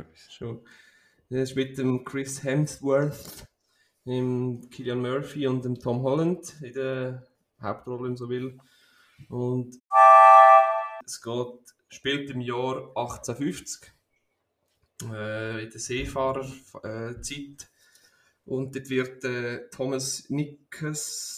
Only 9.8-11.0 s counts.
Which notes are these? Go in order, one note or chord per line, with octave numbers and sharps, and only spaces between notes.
E5 G5 A5 D6